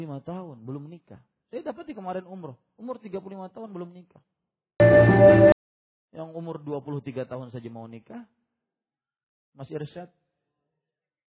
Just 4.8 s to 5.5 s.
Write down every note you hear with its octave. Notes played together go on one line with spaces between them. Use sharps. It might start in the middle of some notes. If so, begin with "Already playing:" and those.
Already playing: A#1 A2 D5
A#1
G3
A2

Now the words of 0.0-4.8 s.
tahun belum menikah. Saya dapati kemarin umroh, umur 35 tahun belum menikah.